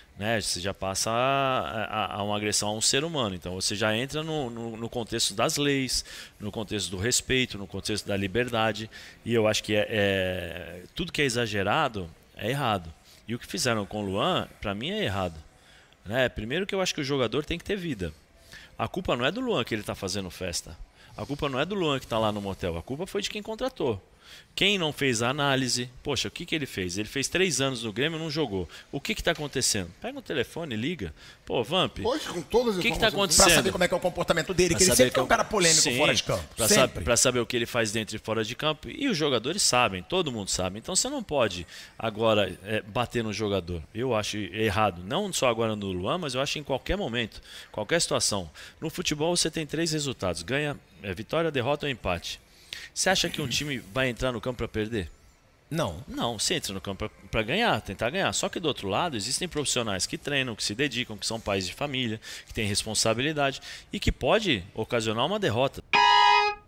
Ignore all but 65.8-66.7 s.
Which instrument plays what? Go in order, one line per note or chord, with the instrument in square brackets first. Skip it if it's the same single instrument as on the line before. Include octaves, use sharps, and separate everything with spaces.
[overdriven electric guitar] G#4 [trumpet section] A#5 B5